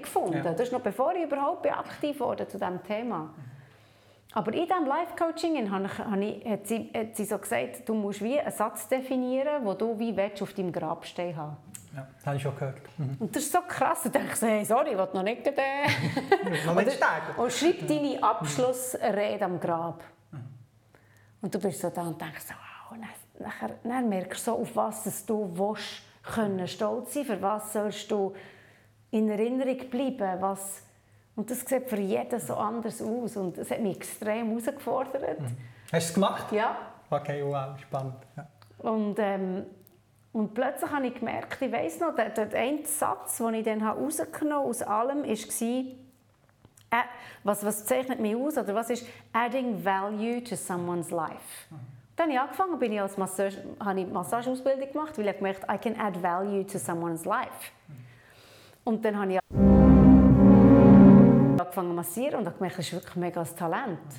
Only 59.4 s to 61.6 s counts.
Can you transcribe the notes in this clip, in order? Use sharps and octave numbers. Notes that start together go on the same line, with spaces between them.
G1 C2 F#2 D#3 G3 C4
A#1 C#3 G3 A#3 C4 C#4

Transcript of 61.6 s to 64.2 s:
angefangen zu massieren und habe gemerkt, das ist wirklich mega ein Talent.